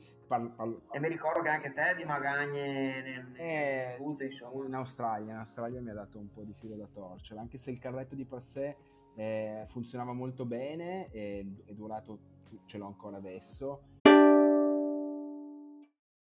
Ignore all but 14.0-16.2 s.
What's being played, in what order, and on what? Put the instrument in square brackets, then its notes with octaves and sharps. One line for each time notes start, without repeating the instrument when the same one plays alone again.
[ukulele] D4 G4 D5 E5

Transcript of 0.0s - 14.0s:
Parlo- parlo- E mi ricordo che anche te di Magagne nel, Eh, Pute, insomma. in Australia, in Australia mi ha dato un po' di filo da torcere, anche se il carretto di per sé eh, funzionava molto bene e è durato, ce l'ho ancora adesso,